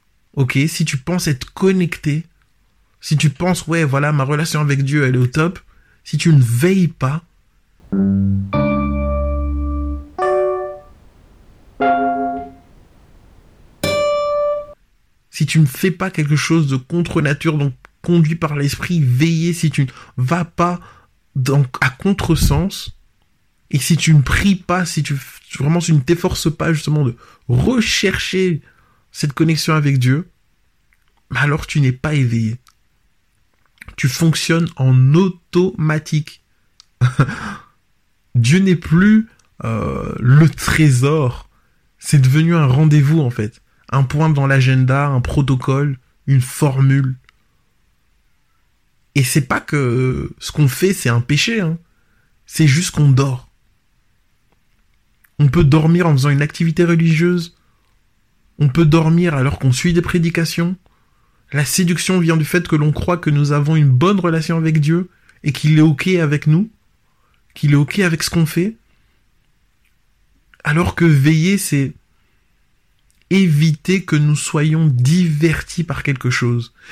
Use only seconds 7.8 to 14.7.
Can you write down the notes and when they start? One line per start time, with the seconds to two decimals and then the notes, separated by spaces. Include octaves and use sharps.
7.93 G2
8.53 C#2 D4 D6
10.19 F#4 D5
11.80 C4 G#4 F5
13.83 D5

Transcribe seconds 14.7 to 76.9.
si tu ne fais pas quelque chose de contre nature, donc conduit par l'esprit, veiller, si tu ne vas pas à contresens, et si tu ne pries pas, si tu vraiment si tu ne t'efforces pas justement de rechercher cette connexion avec Dieu, bah alors tu n'es pas éveillé. Tu fonctionnes en automatique. Dieu n'est plus euh, le trésor. C'est devenu un rendez-vous en fait. Un point dans l'agenda, un protocole, une formule. Et c'est pas que ce qu'on fait c'est un péché. Hein. C'est juste qu'on dort. On peut dormir en faisant une activité religieuse. On peut dormir alors qu'on suit des prédications. La séduction vient du fait que l'on croit que nous avons une bonne relation avec Dieu et qu'il est OK avec nous, qu'il est OK avec ce qu'on fait. Alors que veiller, c'est éviter que nous soyons divertis par quelque chose,